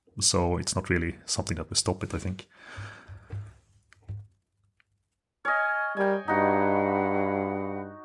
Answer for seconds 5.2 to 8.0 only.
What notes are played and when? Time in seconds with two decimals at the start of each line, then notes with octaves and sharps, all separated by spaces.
5.45 C#5 D#5 G#5 F6
5.97 G3 A#4 G5 G#5
6.28 G2 D#4 F#4 F5 F#5 B5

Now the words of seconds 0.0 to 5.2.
so it's not really something that will stop it, I think.